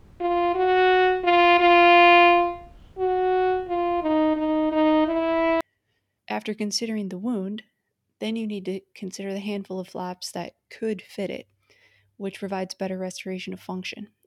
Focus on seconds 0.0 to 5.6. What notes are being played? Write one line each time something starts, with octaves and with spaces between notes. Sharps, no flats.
F4
F#4
F4
F4
F#4
F4
D#4
D#4
D#4
E4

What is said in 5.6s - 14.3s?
After considering the wound, then you need to consider the handful of flaps that could fit it, which provides better restoration of function.